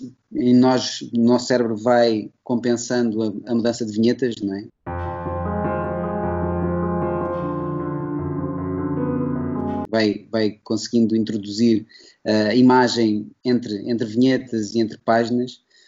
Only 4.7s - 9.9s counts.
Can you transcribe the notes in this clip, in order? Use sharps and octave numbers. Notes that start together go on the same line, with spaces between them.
F2
F2
F3
G#3
F3
F3
G#3
F2
F3
F3
G#3
F3
F3
D3
D3
D3
D3
F#2
F3
F#2
D3
B3
B3
F#2
G#3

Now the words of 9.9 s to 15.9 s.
vai, vai conseguindo introduzir a uh, imagem entre, entre vinhetas e entre páginas,